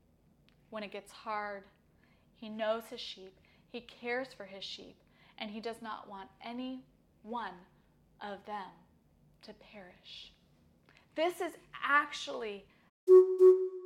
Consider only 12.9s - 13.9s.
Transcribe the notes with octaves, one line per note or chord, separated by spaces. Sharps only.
F#4
F#4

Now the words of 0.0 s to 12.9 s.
when it gets hard. He knows his sheep, he cares for his sheep, and he does not want any one of them to perish. This is actually